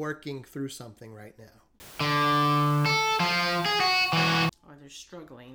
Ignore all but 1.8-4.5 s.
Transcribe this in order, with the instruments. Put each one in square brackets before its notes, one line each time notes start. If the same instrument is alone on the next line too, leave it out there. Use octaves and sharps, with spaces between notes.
[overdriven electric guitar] D3
A4
F3 F4
G#4
F#4
E3 F#4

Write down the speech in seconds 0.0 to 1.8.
working through something right now